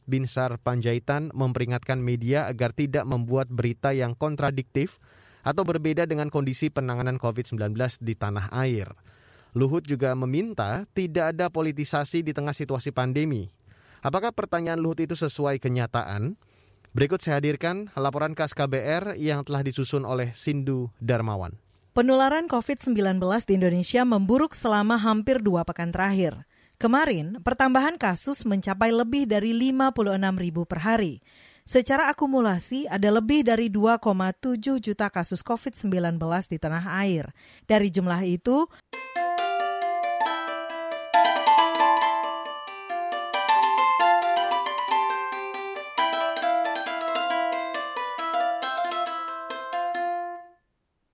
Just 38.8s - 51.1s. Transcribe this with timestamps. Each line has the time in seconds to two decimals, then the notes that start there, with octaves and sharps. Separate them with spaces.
38.93 C5
39.16 F4
39.38 G4 F5
39.60 D5
39.82 F4
40.03 D5
40.20 A5
40.25 E4 E5 G5
40.48 D5
40.70 E4
40.91 D5
41.14 E4 F5 A5
41.24 G5 B5
41.36 D5 B5
41.47 A5 C6
41.58 E4 B5 D6
41.75 B5
41.79 D5 A5 C6
41.97 B5
42.01 E4 A5 C6
42.23 D5
42.45 D5
42.67 G4
42.90 F4
43.12 D5
43.33 D5 G5 B5
43.48 A5 C6
43.56 G4
43.62 A5 C6
43.78 C5 A5 C6
43.99 F4 F5 A5
44.22 G4 F5 A5
44.36 G5 B5
44.44 D5
44.51 B5 D6
44.66 D5 C6
44.78 B5
44.88 G4 A5 C6
45.10 C5
45.32 G4
45.54 G4
45.76 D5
45.98 E4 G5 B5
46.13 E5 G5
46.20 D5
46.36 G5
46.42 E4 F5
46.64 D5 A5
46.75 G5
46.86 E4 F5
47.01 E5
47.08 C5
47.15 F5
47.30 E4
47.52 C5
47.74 D5
47.96 B4
48.18 E4 E5
48.33 F5
48.40 D5
48.62 C5 E5 G5
48.77 F5
48.84 F4
48.91 E5
49.06 E4 E5
49.28 C5
49.50 C5
49.73 F4
49.94 F4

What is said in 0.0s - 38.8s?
Binsar Panjaitan memperingatkan media agar tidak membuat berita yang kontradiktif atau berbeda dengan kondisi penanganan COVID-19 di tanah air. Luhut juga meminta tidak ada politisasi di tengah situasi pandemi. Apakah pertanyaan Luhut itu sesuai kenyataan? Berikut saya hadirkan laporan khas KBR yang telah disusun oleh Sindu Darmawan. Penularan COVID-19 di Indonesia memburuk selama hampir dua pekan terakhir. Kemarin, pertambahan kasus mencapai lebih dari 56 ribu per hari. Secara akumulasi, ada lebih dari 2,7 juta kasus COVID-19 di tanah air. Dari jumlah itu,